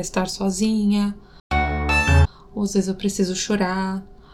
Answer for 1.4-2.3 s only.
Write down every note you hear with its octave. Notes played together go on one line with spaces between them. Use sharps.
D2 F#4
A5 E6
E2 C#3 G6